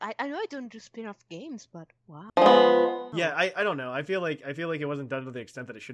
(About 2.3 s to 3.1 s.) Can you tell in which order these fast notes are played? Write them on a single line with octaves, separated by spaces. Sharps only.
F3 G#3 B3